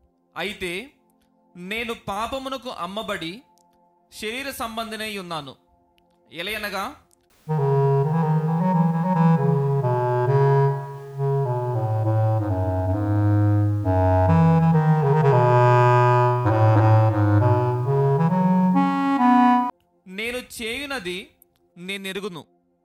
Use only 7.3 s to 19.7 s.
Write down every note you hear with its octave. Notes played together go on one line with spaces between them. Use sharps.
D#3
C#3
D#3
E3
D#3
E3
F#3
E3
E3
F#3
E3
C#3
B2
C#3
C#3
B2
A2
A2
G#2
F#2
F#2
G#2
F#2
E3
E3
D#3
C#3
D#3
C#3
B2
G#2
A2
G#2
A2
G#2
B2
C#3
E3
F#3
C#4
B3